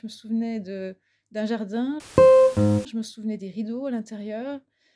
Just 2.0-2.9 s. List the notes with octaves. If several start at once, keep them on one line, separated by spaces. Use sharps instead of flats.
C5
G#2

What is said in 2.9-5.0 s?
je me souvenais des rideaux à l'intérieur.